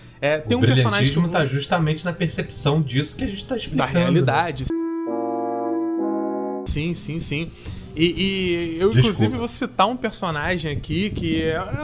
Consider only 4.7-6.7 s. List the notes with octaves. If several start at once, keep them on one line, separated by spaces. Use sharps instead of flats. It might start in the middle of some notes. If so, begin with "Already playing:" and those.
Already playing: E4
A#2 A#3 C#4
B2 G#3 C#4